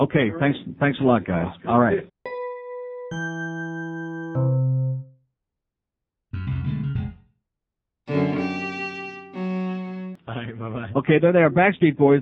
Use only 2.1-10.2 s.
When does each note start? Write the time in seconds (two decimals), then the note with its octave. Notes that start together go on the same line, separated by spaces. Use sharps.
2.26 B4
3.11 E3 G6
4.35 C3
6.33 F#2
6.47 C2 F2
6.64 B1 D3 G#3 A3
6.83 C#3
6.95 E1 A#1 A2 G#3
8.08 F#2 D3
8.40 G4
9.35 F#3